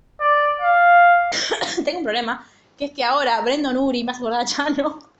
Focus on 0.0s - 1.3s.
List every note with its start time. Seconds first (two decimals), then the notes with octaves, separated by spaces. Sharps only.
0.20 D5
0.61 F5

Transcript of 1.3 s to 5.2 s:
tengo un problema, que es que ahora Brendon Uri, me hace acordar a Chano,